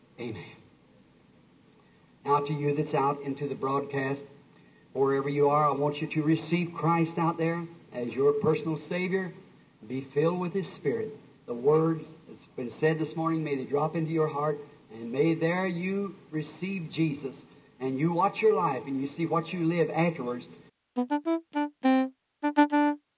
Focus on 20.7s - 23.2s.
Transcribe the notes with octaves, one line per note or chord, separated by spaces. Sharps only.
B3
D4
E4
D4
C4
D4
D4
D4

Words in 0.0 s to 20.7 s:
amen. Now to you that's out into the broadcast, wherever you are, I want you to receive Christ out there as your personal Savior. Be filled with His Spirit. The words that's been said this morning, may they drop into your heart, and may there you receive Jesus. And you watch your life, and you see what you live afterwards,